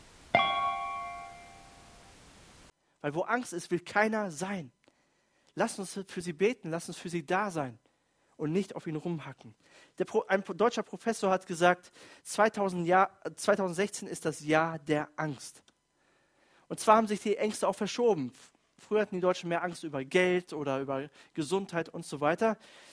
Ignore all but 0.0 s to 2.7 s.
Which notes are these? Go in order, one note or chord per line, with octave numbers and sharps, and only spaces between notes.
F5 G5 C#6